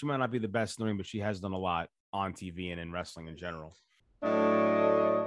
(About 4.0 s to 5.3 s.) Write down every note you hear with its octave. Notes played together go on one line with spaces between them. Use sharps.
A2 F#3 A3 D4 C#5 D#5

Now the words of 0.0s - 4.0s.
She might not be the best in the ring, but she has done a lot on TV and in wrestling in general.